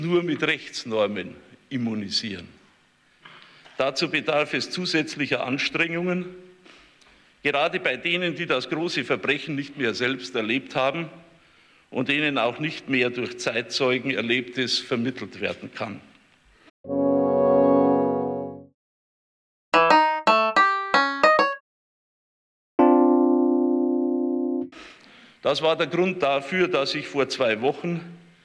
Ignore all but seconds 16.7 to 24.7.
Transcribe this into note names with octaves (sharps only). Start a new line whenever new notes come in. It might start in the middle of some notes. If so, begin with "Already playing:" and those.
F#2 C#3 B3 C#4 C#5
E3
D#4
A3
G4
C#4
D#5
C#5
C4 D4 F4